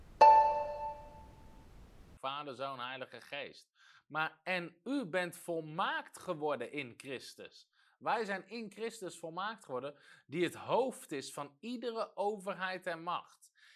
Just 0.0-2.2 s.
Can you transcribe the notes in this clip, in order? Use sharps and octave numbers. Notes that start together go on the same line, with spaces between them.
D5 A5